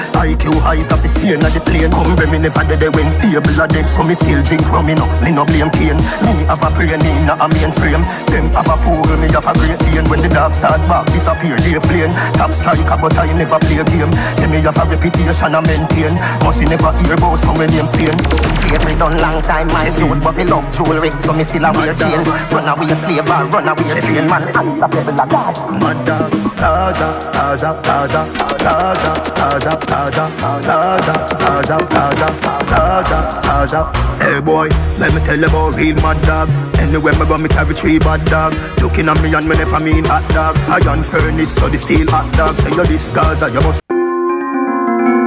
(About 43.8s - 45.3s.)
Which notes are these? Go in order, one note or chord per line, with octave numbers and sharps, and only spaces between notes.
C4 F4
C#4
C#4
C4
A#3
A#3
C4
B3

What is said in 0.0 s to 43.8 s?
IQ height of a stain at the plane. Come me never dead when table a dead So me still drink rum me no, me no blame cane Me have a brain in a mainframe Them have a pool, me have a great pain. When the dog start back disappear they flame. Top striker but I never play a game. Yeah me have a reputation I maintain. Must you never hear about some name Spain. Slavery done long time my youth But me love jewelry so me still a wear chain Run away slave or run away train man I'm a pebble of God Mad dog Gaza, Gaza, Gaza Gaza, Gaza, Gaza Gaza, Gaza, Gaza Gaza, Gaza Hey boy, let me tell you about real mad dog Anywhere me go me carry three bad dog Looking at me and me never mean hot dog Iron furnace so the steel hot dog Say you this Gaza, you must